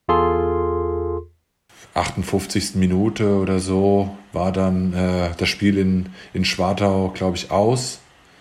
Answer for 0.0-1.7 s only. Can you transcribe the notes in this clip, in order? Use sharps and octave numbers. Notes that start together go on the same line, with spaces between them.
E2 F4 G#4 A4 C6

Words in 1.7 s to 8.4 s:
58. Minute oder so war dann äh, das Spiel in, in Schwartau, glaube ich, aus.